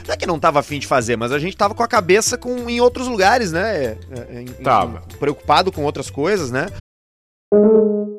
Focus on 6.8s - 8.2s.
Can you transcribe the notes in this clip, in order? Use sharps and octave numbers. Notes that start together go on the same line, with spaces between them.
G#3
A3
G#3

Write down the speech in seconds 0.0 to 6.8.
Não é que não tava afim de fazer, mas a gente tava com a cabeça com, em outros lugares, né? É, é, em- Tava. em- preocupado com outras coisas, né?